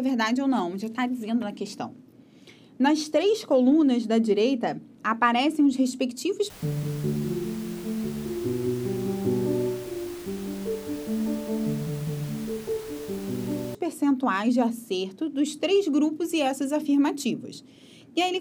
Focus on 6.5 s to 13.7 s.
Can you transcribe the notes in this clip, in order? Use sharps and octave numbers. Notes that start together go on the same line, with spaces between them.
D3
D3
D2
F3
A3
F3
A3
D2
F4
B2
B2
G3
G3
B2
D4
D4
F4
D4
G3
D4
A4
D4
A3
D4
A3
D3
D3
D3
A3
A4
A4
D4
G3
B2
D4